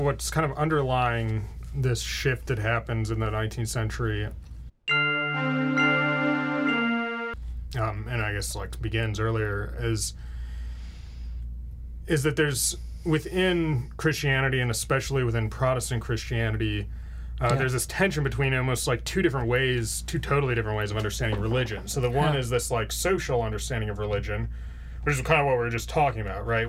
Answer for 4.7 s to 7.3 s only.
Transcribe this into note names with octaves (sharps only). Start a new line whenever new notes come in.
D3 F6 C7 F7
C4
D4 F6 C7 F7
D4
A#3 F6 C7 F7